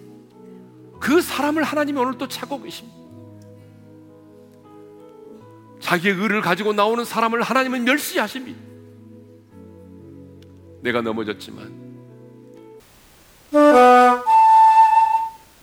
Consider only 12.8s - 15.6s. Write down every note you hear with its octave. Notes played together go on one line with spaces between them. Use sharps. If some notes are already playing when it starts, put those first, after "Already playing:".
D4
B3
A5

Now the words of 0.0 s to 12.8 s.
그 사람을 하나님이 오늘 또 찾고 계십니다. 자기의 의를 가지고 나오는 사람을 하나님은 멸시하십니다. 내가 넘어졌지만